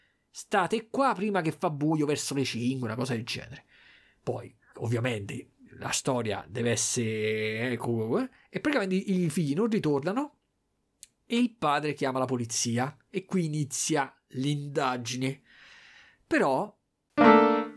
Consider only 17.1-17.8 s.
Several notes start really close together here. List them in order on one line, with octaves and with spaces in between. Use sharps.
D4 A#3 A3 A4